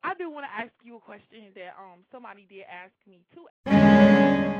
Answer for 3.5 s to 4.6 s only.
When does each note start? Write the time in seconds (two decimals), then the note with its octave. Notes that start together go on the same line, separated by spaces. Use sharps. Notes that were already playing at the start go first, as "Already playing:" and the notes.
3.68 E2 A#2 D3 G3 G#3 C#4